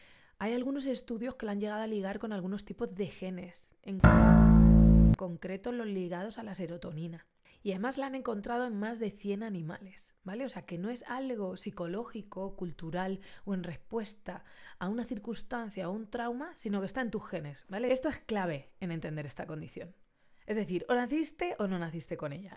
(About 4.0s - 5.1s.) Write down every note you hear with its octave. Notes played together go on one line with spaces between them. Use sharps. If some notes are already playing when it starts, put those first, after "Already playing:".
A1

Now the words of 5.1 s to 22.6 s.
concreto los ligados a la serotonina. Y además la han encontrado en más de 100 animales, ¿vale? O sea que no es algo psicológico, cultural o en respuesta a una circunstancia o un trauma, sino que está en tus genes, ¿vale? Esto es clave en entender esta condición. Es decir, o naciste o no naciste con ella.